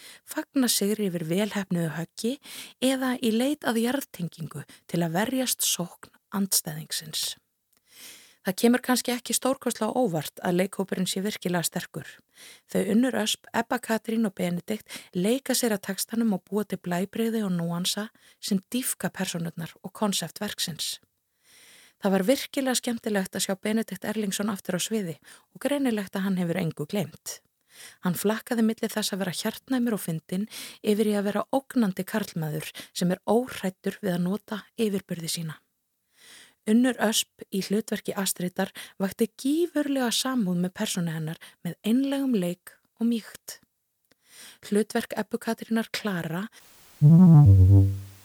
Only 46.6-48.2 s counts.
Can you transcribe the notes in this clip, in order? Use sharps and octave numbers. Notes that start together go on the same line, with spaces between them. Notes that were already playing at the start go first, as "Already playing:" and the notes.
D3
E3
F#3
E3
D3
G2
F#2
G2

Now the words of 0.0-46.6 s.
fagna sigri yfir velhæfnuðu höggi eða í leit að jarðtengingu til að verjast sókn andstæðingsins. Það kemur kannski ekki stórkostla óvart að leikhópurinn sé virkilega sterkur. Þau unnur ösp, Ebba Katrín og Benedikt leika sér að tekstanum og búa til blæbreyði og núansa sem dýfka personurnar og konseptverksins. Það var virkilega skemmtilegt að sjá Benedikt Erlingsson aftur á sviði og greinilegt að hann hefur engu glemt. Hann flakkaði millir þess að vera hjartnæmur og fyndin yfir í að vera ógnandi karlmaður sem er óhrættur við að nota yfirbyrði sína. Unnur Ösp í hlutverki Astriðar vakti gífurlega samúð með persónu hennar með einlegum leik og mýkt. Hlutverk Ebbu Katrínar Klara